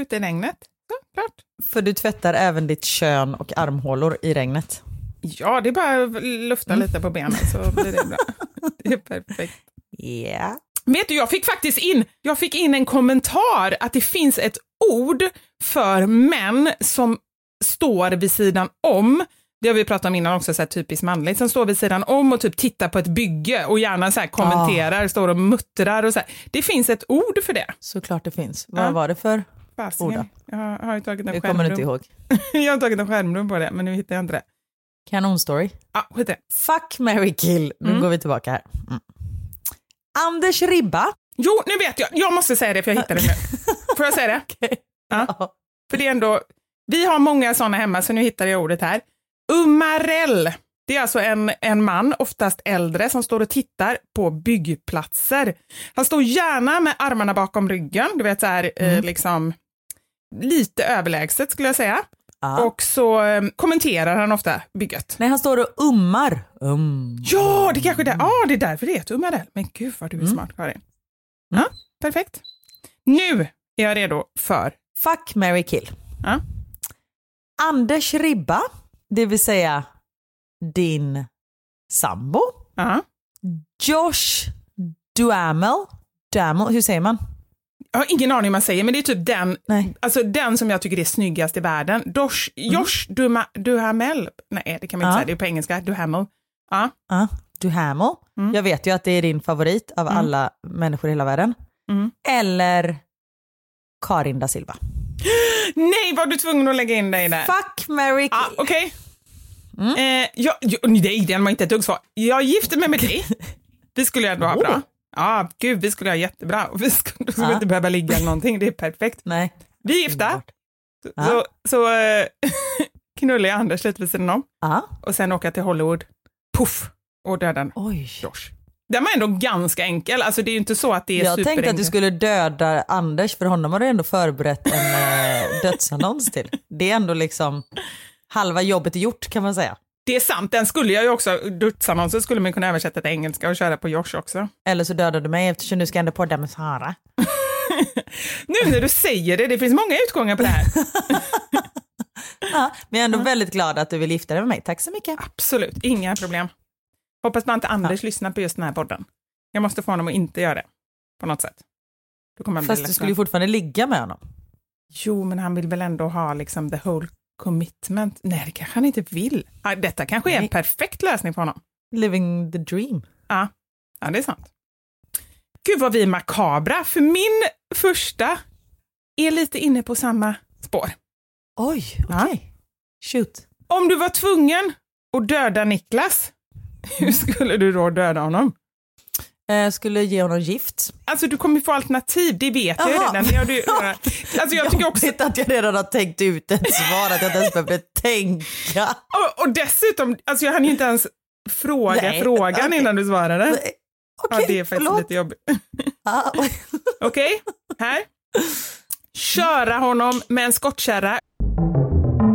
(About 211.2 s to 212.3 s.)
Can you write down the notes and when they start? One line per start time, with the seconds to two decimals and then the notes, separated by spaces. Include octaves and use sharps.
211.40 G1
211.58 E3
211.75 C#3
211.92 E2
212.04 B2
212.20 A3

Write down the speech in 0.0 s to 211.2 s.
ute i regnet. Så, klart. För du tvättar även ditt kön och armhålor i regnet. Ja, det är bara att lufta lite på benen så blir det bra. Det är perfekt. Ja. Vet du, jag fick faktiskt in, jag fick in en kommentar att det finns ett ord för män som står vid sidan om. Det har vi pratat om innan också, så här typiskt manligt, som står vid sidan om och typ tittar på ett bygge och gärna så kommenterar, står och muttrar och så här. Det finns ett ord för det. Såklart det finns. Vad Ja. var det för? Fasingen. Ord Jag har, har ju tagit en Jag kommer inte ihåg. jag har tagit en skärmdump på det, men nu hittar jag inte det. Kanonstory. Ja, skit i det. Fuck, marry, kill. Nu Mm. går vi tillbaka här. Mm. Anders Ribba. Jo, nu vet jag. Jag måste säga det för jag hittade det nu. Får jag säga det? Ja. För det är ändå, vi har många sådana hemma så nu hittar jag ordet här. Umarell. Det är alltså en, en man, oftast äldre, som står och tittar på byggplatser. Han står gärna med armarna bakom ryggen, du vet så här, eh, liksom lite överlägset skulle jag säga. Ja. Och så eh, kommenterar han ofta bygget. Nej, han står och ummar. Um. Ja, det kanske är det. Ja, det är därför det heter Umarell. Men gud vad du är smart, Karin. Ja, perfekt. Nu är jag redo för Fuck, marry, kill. Ja. Anders Ribba, det vill säga din sambo. Ja. Josh Duhamel. Duhamel, hur säger man? Jag har ingen aning vad man säger, men det är typ den, Nej. alltså den som jag tycker är snyggast i världen. Dosh, Josh Duma, Duhamel. Nej, det kan man inte Ja. säga, det är på engelska. Duhamel. Ja. Ja, Duhamel. Mm. Jag vet ju att det är din favorit av Mm. alla människor i hela världen. Mm. Eller Karin da Silva. Nej, var du tvungen att lägga in dig där? Fuck, marry, Ja, kill. Okej. Eh, jag, jag, nej, den var inte ett dugg svar. Jag gifte mig med dig. Vi skulle ändå ha bra. Ja, gud, vi skulle ha jättebra. Vi skulle, skulle Ja. inte behöva ligga eller någonting. Det är perfekt. Nej. Vi är gifta. Ja. Så, så eh, knullar jag Anders lite vid sidan om Ja. och sen åka till Hollywood puff och döda Oj. Josh. Den var ändå ganska enkel, alltså det är ju inte så att det är Jag tänkte att du skulle döda Anders, för honom har du ändå förberett en eh, dödsannons till. Det är ändå liksom halva jobbet är gjort kan man säga. Det är sant, den skulle jag ju också, dödsannonsen skulle man kunna översätta till engelska och köra på Josh också. Eller så dödar du mig eftersom du ska ändå podda med Sara. Nu när du säger det, det finns många utgångar på det här. Ja, men jag är ändå väldigt glad att du vill gifta dig med mig. Tack så mycket. Absolut, inga problem. Hoppas bara inte Anders lyssnar på just den här podden. Jag måste få honom att inte göra det, på något sätt. Då kommer Fast du skulle ju fortfarande ligga med honom. Jo, men han vill väl ändå ha liksom the whole commitment. Nej, det kanske han inte vill. Detta kanske är en Nej. perfekt lösning för honom. Living the dream. Ja, ja det är sant. Gud vad vi är makabra, för min första är lite inne på samma spår. Oj, okej. Shoot. Om du var tvungen att döda Niklas, hur skulle du då döda honom? Jag skulle ge honom gift. Alltså du kommer få alternativ, det vet jag ju Jaha. redan. Det har du, alltså jag tycker också, att jag redan har tänkt ut ett svar, att jag inte ens behöver tänka. och, och dessutom, alltså jag hann ju inte ens fråga Nej, frågan okej. innan du svarade. Okej, ja, det är faktiskt förlåt. lite jobbigt. Ah. Okej, här. Köra honom med en skottkärra